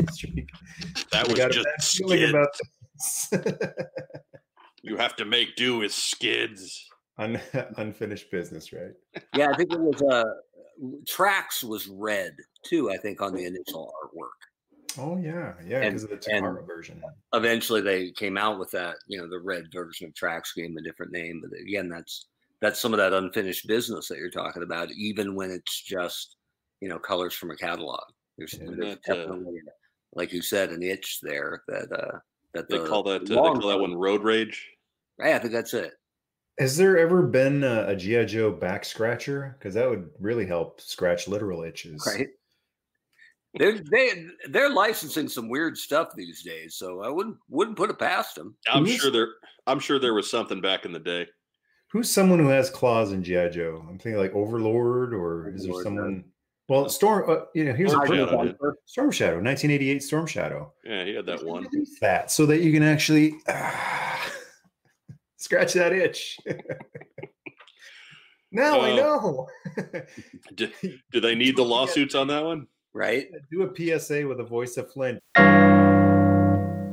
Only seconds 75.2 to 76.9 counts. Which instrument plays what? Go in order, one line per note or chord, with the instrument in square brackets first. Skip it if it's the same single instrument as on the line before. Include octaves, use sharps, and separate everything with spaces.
[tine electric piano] G2 E3 C#5 F5 A#6